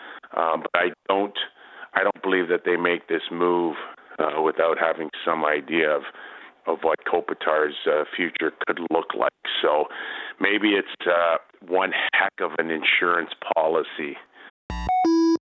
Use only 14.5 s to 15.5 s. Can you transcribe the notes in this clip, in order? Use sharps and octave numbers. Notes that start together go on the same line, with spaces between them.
A#1
F#5
E4